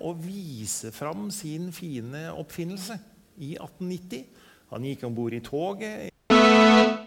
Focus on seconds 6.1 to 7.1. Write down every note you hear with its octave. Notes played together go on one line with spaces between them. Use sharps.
A3 B3 E5